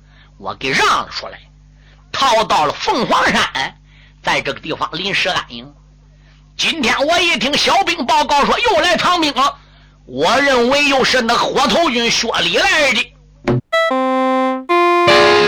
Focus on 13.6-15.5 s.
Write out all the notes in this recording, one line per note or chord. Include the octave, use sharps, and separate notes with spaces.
E5
C4
F4
G#4 D5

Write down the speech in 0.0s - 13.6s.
我给让了出来。逃到了凤凰山，在这个地方临时安营。今天我一听小兵报告说又来唐兵了，我认为又是那火头军薛礼来的，